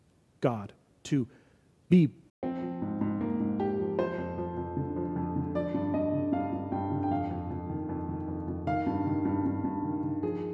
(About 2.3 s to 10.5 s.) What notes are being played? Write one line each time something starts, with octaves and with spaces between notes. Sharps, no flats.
F3 C4
F3
G#2
G#2
G#2 A#3
G#2
G#2 G4
F3
F3 C5
F2
F3
F2
D3
F3
F2
D3
F3 D5
G2
G2 D#5
D3
G2 F5
G2
G2 G5
D3
G5
F2 F5
F2
F2
D#3
F2
D#3
F2
F2
D#3 F5
G2
D#3
G2
G2
G2
D#3
D#3
F3 G#4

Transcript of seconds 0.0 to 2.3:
God, to be